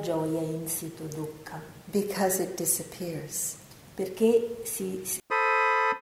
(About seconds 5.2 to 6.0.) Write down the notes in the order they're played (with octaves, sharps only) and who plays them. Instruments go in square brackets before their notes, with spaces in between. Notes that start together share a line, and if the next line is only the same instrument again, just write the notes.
[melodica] A4 C5 B5 D#6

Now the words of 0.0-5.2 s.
gioia è insito dukkha, because it disappears. perché, si-